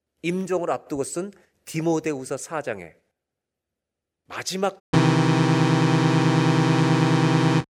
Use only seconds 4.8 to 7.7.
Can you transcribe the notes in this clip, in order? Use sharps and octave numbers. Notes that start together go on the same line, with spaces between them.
C3 D#3 E3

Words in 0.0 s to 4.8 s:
임종을 앞두고 쓴 디모데후서 4장에 마지막